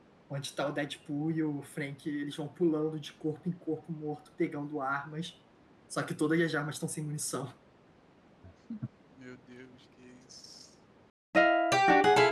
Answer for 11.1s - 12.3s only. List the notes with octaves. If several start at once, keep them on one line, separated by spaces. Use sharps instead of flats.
E4 D#5 F5
G4
D4 F#4
G#4 F#5
E4 F4 G#4 A4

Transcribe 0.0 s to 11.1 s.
onde tá o Deadpool e o Frank, eles vão pulando de corpo em corpo morto, pegando armas. Só que todas as armas estão sem munição. Meu Deus, que isso.